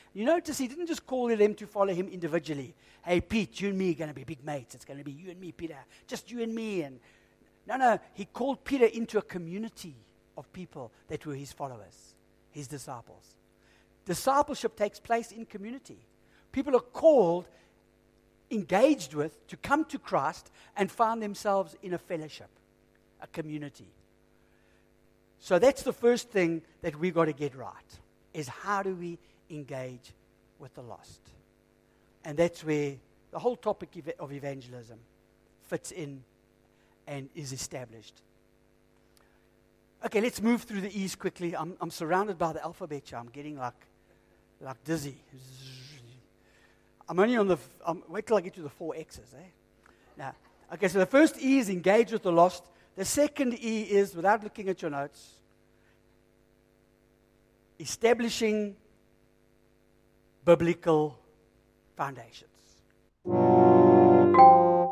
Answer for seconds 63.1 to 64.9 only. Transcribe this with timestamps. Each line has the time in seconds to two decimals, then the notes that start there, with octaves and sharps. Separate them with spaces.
63.27 G2 B2 F#3 F4
64.34 F3 F#4 G5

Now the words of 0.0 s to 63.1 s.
You notice he didn't just call them to follow him individually. Hey, Pete, you and me are going to be big mates. It's going to be you and me, Peter. Just you and me. And no, no, he called Peter into a community of people that were his followers, his disciples. Discipleship takes place in community. People are called, engaged with, to come to Christ and find themselves in a fellowship, a community. So that's the first thing that we've got to get right is how do we engage with the lost? And that's where the whole topic of evangelism fits in and is established. Okay, let's move through the E's quickly. I'm, I'm surrounded by the alphabet here. I'm getting like, like dizzy. I'm only on the, wait till I get to the four X's, eh? Now, okay, so the first E is engage with the lost. The second E is, without looking at your notes, establishing biblical foundations.